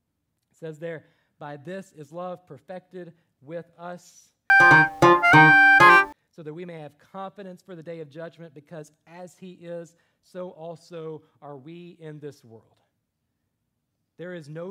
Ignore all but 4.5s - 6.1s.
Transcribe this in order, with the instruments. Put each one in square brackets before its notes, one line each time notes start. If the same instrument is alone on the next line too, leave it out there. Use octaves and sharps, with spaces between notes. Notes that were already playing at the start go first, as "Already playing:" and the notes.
Already playing: [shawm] G5
[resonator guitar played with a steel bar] F3
D#3
F3
[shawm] F5
[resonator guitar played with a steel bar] D#3 [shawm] G5
[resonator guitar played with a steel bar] F3 [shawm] G#4
[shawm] G4